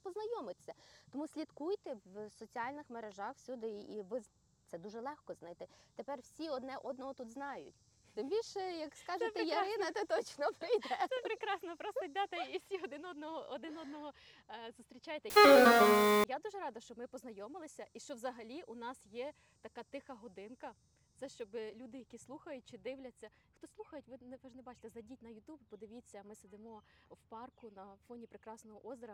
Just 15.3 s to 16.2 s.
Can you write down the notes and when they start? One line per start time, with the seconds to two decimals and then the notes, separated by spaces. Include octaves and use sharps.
15.36 G#4
15.45 C#4
15.56 B3
15.65 A#3
15.80 G#3